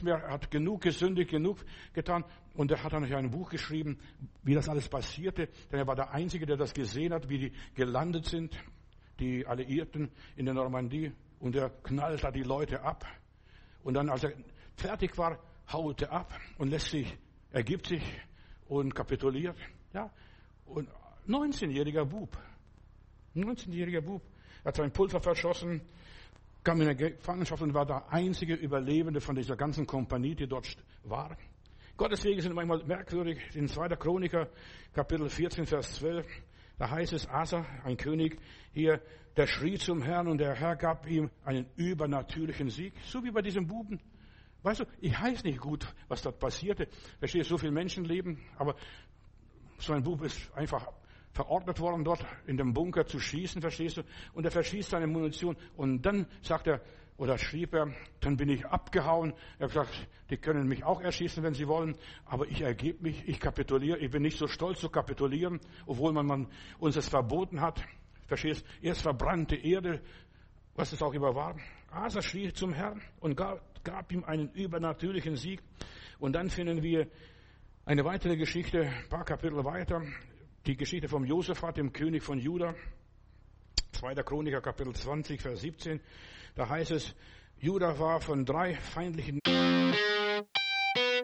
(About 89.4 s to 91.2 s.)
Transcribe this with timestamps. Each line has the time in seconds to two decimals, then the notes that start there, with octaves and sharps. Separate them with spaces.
89.47 F3 C4
89.93 G#3
90.57 G5
90.96 B3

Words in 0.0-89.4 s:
mehr, er hat genug gesündigt, genug getan. Und er hat dann ein Buch geschrieben, wie das alles passierte. Denn er war der Einzige, der das gesehen hat, wie die gelandet sind, die Alliierten in der Normandie. Und er knallt da die Leute ab. Und dann, als er fertig war, haut er ab und lässt sich, ergibt sich und kapituliert. Ja. Und 19-jähriger Bub. 19-jähriger Bub. Er hat sein Pulver verschossen, kam in der Gefangenschaft und war der einzige Überlebende von dieser ganzen Kompanie, die dort war. Gottes Wege sind manchmal merkwürdig. In 2. Chroniker, Kapitel 14, Vers 12, da heißt es, Asa, ein König hier, der schrie zum Herrn und der Herr gab ihm einen übernatürlichen Sieg. So wie bei diesem Buben. Weißt du, ich weiß nicht gut, was dort passierte. Da steht so viel Menschenleben, aber so ein Bub ist einfach verordnet worden, dort in dem Bunker zu schießen, verstehst du? Und er verschießt seine Munition. Und dann sagt er, oder schrieb er, dann bin ich abgehauen. Er hat gesagt, die können mich auch erschießen, wenn sie wollen, aber ich ergebe mich, ich kapituliere. Ich bin nicht so stolz zu kapitulieren, obwohl man, man uns es verboten hat. Verstehst? Erst verbrannte Erde, was es auch immer war. Asa schrie zum Herrn und gab, gab ihm einen übernatürlichen Sieg. Und dann finden wir eine weitere Geschichte, ein paar Kapitel weiter, die Geschichte vom Josaphat, dem König von Juda. 2. Chroniker Kapitel 20, Vers 17. Da heißt es, Juda war von drei feindlichen